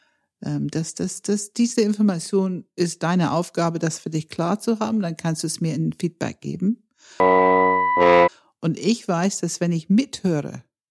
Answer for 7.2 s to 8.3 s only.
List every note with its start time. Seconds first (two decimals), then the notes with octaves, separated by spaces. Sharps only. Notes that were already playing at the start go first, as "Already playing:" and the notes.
Already playing: F#2 B5
7.97 F2